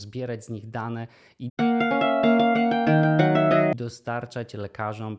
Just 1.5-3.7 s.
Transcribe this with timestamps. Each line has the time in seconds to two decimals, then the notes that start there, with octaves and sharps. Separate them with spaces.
1.59 A#3 F#5
1.80 F5
1.91 C#4
2.01 E5
2.23 A#3 F5
2.39 F5
2.55 A#3 F#5
2.71 G5
2.87 D#3 G5
3.03 G5
3.19 F#3 F#5
3.35 E5
3.51 F#3 D#5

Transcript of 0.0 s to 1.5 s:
zbierać z nich dane i